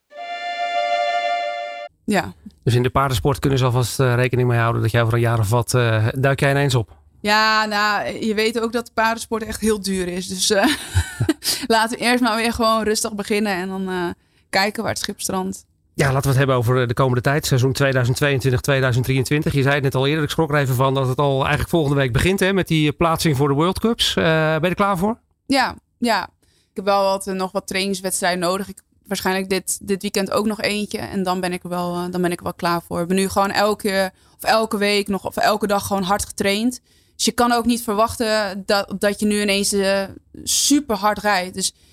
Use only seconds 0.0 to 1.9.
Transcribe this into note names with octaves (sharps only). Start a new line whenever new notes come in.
D5 F5